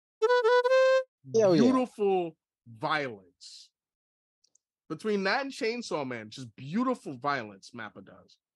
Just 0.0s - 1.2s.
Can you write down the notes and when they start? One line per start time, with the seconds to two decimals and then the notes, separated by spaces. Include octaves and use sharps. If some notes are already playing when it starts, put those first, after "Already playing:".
0.22 A4
0.28 B4
0.43 A4
0.48 B4
0.64 B4
0.69 C5